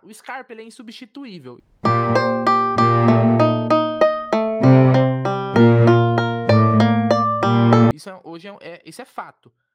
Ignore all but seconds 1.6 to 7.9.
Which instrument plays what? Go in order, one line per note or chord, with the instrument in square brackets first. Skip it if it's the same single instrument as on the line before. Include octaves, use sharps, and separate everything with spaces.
[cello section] A#2 [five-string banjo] G4
[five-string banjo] C5
G4
[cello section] A#2 [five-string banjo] G4
[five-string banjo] A3
D#4
D#4
D#5
A3
[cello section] C3 [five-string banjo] G3
[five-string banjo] C4
G3
[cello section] A#2 [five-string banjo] A#4
[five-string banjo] F4
A#4
[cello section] A2 [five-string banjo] D5
[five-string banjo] A#3
D5
[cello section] A#2 [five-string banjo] G3
[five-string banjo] A4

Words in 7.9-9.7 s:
Isso é, hoje é, é, isso é fato.